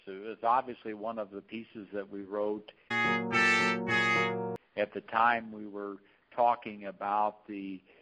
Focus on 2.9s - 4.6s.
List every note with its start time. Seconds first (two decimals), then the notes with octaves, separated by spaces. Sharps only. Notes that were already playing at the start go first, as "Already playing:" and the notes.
Already playing: A#2 F#4 G#4
3.04 F#3 A#3
3.32 A#2 G4 A4
3.60 F#3 A#3
3.88 A#2 F#4 G#4
4.15 F#3 A#3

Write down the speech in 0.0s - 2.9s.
It was obviously one of the pieces that we wrote